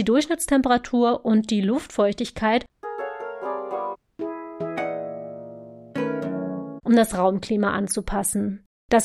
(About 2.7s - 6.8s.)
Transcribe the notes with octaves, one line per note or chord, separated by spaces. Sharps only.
G#4 A#4
A4 C#5 F5 F#5
A3 A#4
G3 C4 G#4 D5
G3 B3 F4 C#6
E4 G#4
E3 G#4 E5
A#2 D#5 F#5
D#3 A3 C#4 A#4 B4
F#2 E3 C#4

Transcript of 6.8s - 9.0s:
um das Raumklima anzupassen. Das